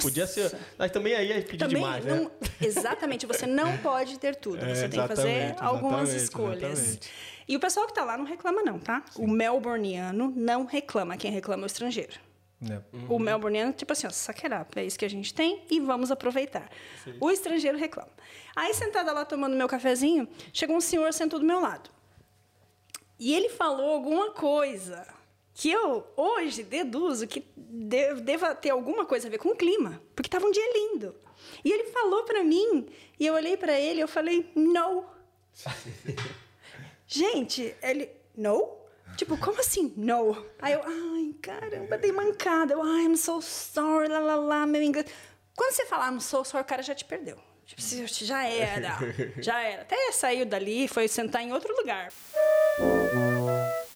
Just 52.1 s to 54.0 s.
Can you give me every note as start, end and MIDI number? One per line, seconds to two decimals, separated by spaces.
52.35 53.38 74
52.35 52.67 75
52.78 53.04 33
52.78 53.04 41
52.78 53.82 71
53.12 53.63 47
53.46 53.78 76